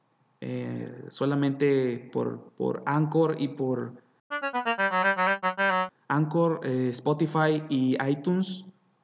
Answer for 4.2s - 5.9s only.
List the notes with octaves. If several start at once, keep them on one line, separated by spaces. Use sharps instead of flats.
D4
C#4
B3
A#3
G3
F#3
G3
F#3
G3
F#3
G3
F#3